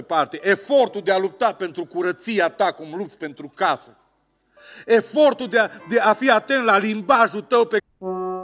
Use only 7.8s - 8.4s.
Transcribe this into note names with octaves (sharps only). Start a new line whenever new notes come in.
F#3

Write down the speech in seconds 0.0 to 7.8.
parte, efortul de a lupta pentru curăția ta cum lupți pentru casă, efortul de a, de a fi atent la limbajul tău pe